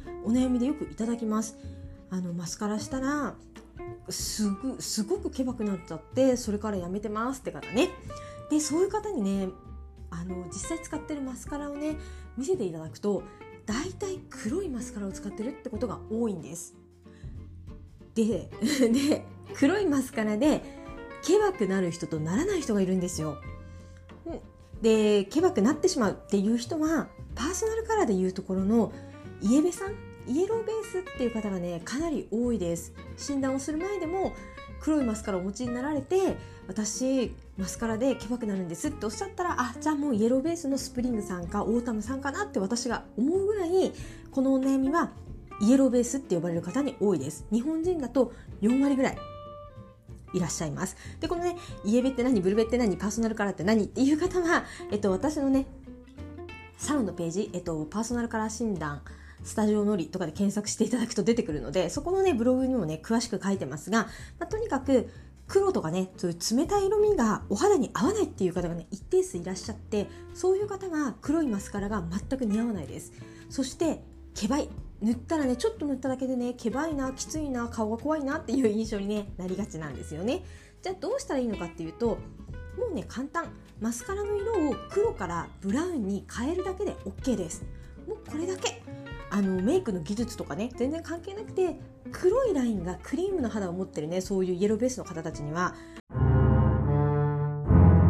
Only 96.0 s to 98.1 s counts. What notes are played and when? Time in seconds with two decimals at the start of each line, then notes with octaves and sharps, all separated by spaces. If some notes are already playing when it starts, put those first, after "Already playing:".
96.13 D2 G#2 C3
96.86 D3
97.65 G1 C2 F2 G#2 E3